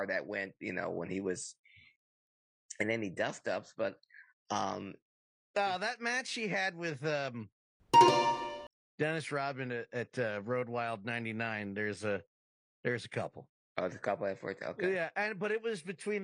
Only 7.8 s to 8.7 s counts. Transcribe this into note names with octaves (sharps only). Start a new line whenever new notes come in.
A#5
F4
D5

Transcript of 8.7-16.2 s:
Dennis Rodman at, at uh, Road Wild '99. There's a there's a couple. oh, the couple of efforts. Okay, Yeah, and but it was between